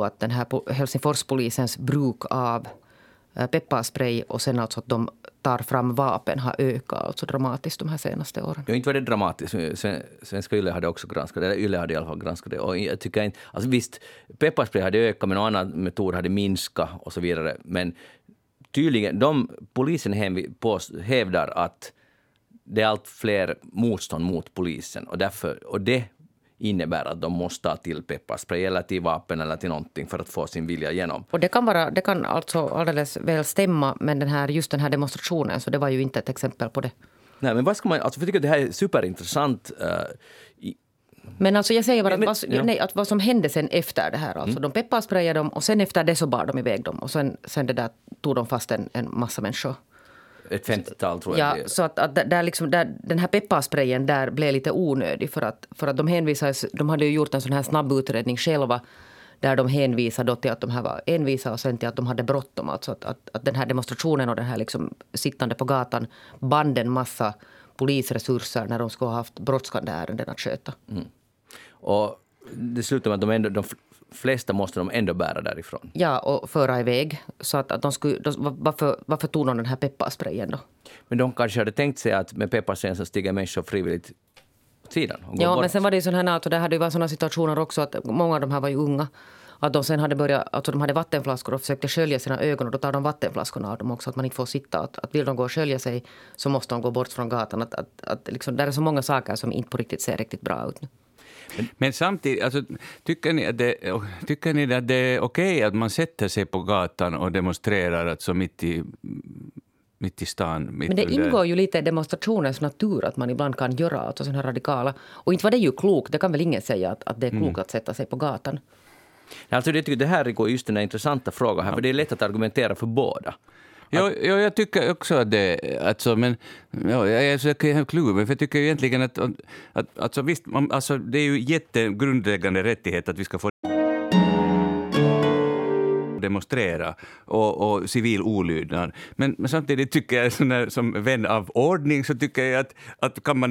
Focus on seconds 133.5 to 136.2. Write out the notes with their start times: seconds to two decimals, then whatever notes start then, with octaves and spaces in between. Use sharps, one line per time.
133.65 A#3 C4 D#4 F#5
134.12 E2 F#3 G#3 D4 A#5
134.92 A2 D3 A3 C#5 C#6
135.23 A#3 B4
135.55 G4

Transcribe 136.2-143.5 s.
demonstrera och, och civil olydnad. Men, men samtidigt tycker jag, sån där, som vän av ordning, så tycker jag att, att kan man